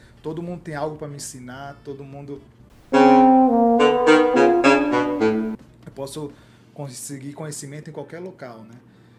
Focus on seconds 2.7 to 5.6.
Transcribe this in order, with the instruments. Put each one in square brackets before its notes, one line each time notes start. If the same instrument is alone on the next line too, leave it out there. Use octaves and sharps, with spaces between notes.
[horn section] C#3 [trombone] C4
[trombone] A#3
[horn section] D3 [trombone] B3
[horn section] D#3
[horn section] C#3 [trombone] F4
[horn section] C#3 [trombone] D4
[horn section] B2
[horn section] A2 [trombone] A3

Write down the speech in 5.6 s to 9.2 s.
eu posso conseguir conhecimento em qualquer local, né?